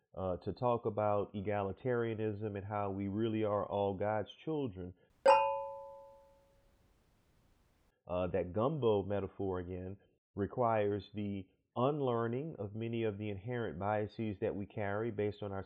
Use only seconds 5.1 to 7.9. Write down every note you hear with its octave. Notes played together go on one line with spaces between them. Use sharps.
C#5 A5 B5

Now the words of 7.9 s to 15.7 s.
uh, that gumbo metaphor again requires the unlearning of many of the inherent biases that we carry based on our